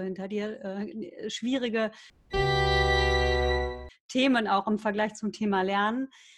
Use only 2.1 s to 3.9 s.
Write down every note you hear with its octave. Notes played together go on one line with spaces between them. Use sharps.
C#2 B2 G4 B6